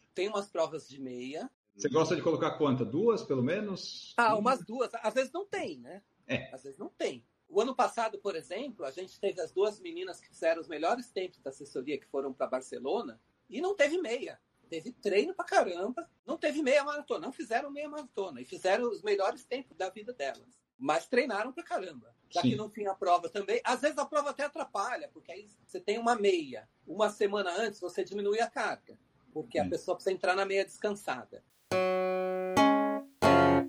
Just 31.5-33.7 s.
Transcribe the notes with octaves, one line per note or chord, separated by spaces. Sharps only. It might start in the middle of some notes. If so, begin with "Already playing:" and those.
F#3
G#3 C#4
F#2 C#3 F3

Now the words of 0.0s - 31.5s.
Tem umas provas de meia. Você gosta de colocar quantas? Duas, pelo menos? Ah, umas duas. Às vezes não tem, né? É. Às vezes não tem. O ano passado, por exemplo, a gente teve as duas meninas que fizeram os melhores tempos da assessoria, que foram para Barcelona, e não teve meia. Teve treino pra caramba, não teve meia maratona, não fizeram meia maratona, e fizeram os melhores tempos da vida delas. Mas treinaram pra caramba. Já Sim. que não tinha prova também, às vezes a prova até atrapalha, porque aí você tem uma meia. Uma semana antes você diminui a carga porque a pessoa precisa entrar na meia descansada.